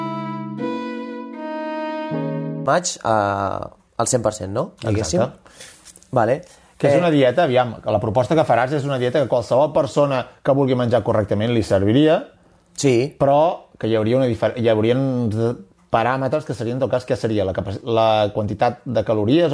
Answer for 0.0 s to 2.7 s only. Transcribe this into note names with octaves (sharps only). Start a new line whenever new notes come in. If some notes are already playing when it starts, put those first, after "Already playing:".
Already playing: C#3 G#3 D#4 E4
A#3 C#4 E4 B4
D#4
D#3 A#3 C#4 G#4 C#5